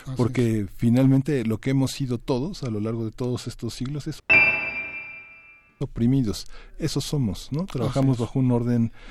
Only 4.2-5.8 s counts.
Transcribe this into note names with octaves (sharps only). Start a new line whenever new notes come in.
D7 E7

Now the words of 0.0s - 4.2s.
Porque finalmente lo que hemos sido todos a lo largo de todos estos siglos es